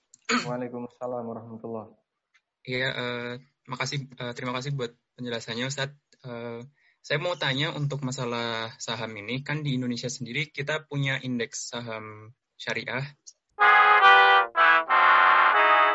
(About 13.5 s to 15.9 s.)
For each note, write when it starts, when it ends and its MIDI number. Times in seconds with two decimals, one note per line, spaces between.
13.60 13.97 41
13.60 13.97 59
13.60 13.97 60
13.60 13.97 68
14.01 14.39 46
14.01 14.39 67
14.01 14.39 71
14.56 14.76 52
14.56 14.76 57
14.56 14.76 59
14.56 14.76 64
14.89 15.53 42
14.89 15.53 47
14.89 15.53 53
14.89 15.53 60
14.89 15.53 62
14.89 15.53 66
15.53 15.91 63
15.53 15.91 64
15.53 15.91 66
15.53 15.91 68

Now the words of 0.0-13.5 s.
Waalaikumsalam warahmatullahi. Iya, uh, makasih uh, terima kasih buat penjelasannya Ustaz. Uh, saya mau tanya untuk masalah saham ini, kan di Indonesia sendiri kita punya indeks saham syariah,